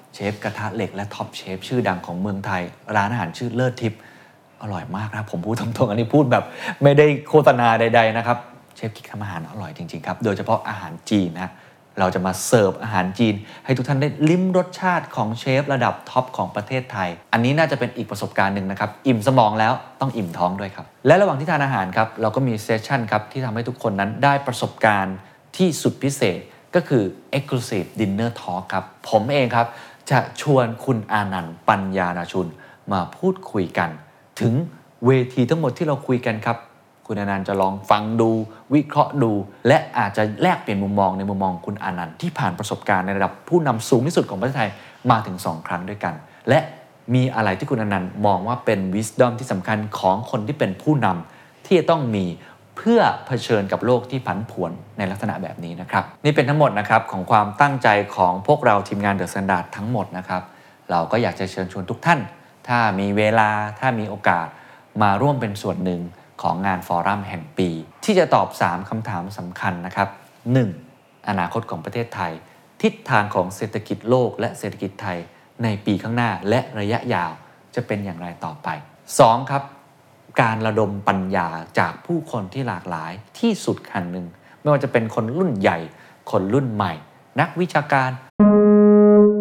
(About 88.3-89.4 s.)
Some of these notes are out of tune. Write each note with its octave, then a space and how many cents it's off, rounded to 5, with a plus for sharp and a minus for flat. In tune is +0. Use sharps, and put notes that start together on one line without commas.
G#3 +5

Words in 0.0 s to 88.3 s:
เชฟกระทะเหล็กและ Top Chef ชื่อดังของเมืองไทย ร้านอาหารชื่อเลิศทิพย์อร่อยมากนะผมพูดตรงๆอันนี้พูดแบบไม่ได้โฆษณาใด ๆ นะครับเชฟกิ๊กทำอาหารอร่อยจริงๆครับ โดยเฉพาะอาหารจีนนะเราจะมาเสิร์ฟอาหารจีน ให้ทุกท่านได้ลิ้มรสชาติของเชฟระดับ top ของประเทศไทย อันนี้น่าจะเป็นอีกประสบการณ์หนึ่งนะครับ อิ่มสมองแล้วต้องอิ่มท้องด้วยครับ และระหว่างที่ทานอาหารครับ เราก็มีเซสชั่นครับ ที่ทำให้ทุกคนนั้นได้ประสบการณ์ ที่สุดพิเศษก็คือ Exclusive Dinner Talk ครับ ผมเองครับ จะชวนคุณอานันต์ปัญญานาชุนมาพูดคุยกันถึงเวทีทั้งหมดที่เราคุยกันครับคุณอนันต์จะลองฟังดูวิเคราะห์ดูและอาจจะแลกเปลี่ยนมุมมองในมุมมองคุณอนันต์ที่ผ่านประสบการณ์ในระดับผู้นำสูงที่สุดของประเทศไทย มาถึง 2 ครั้งด้วยกัน และ มีอะไรที่คุณอนันต์มองว่าเป็น wisdom ที่สำคัญของคนที่เป็นผู้นำที่จะต้องมี เพื่อเผชิญกับโลกที่ผันผวนในลักษณะแบบนี้นะครับ นี่เป็นทั้งหมดนะครับของความตั้งใจของพวกเราทีมงาน The Standard ทั้งหมดนะครับ เราก็อยากจะเชิญชวนทุกท่านถ้ามีเวลาถ้ามีโอกาสมาร่วมเป็นส่วนหนึ่ง ของงาน forum แห่งปี ที่จะตอบ 3คำถามสำคัญนะครับ 1. อนาคตของประเทศไทยทิศทางของเศรษฐกิจโลกและเศรษฐกิจไทยในปีข้างหน้าและระยะยาวจะเป็นอย่างไรต่อไป 2. ครับการระดมปัญญาจากผู้คนที่หลากหลายที่สุดคันหนึ่งไม่ว่าจะเป็นคนรุ่นใหญ่คนรุ่นใหม่นักวิชาการ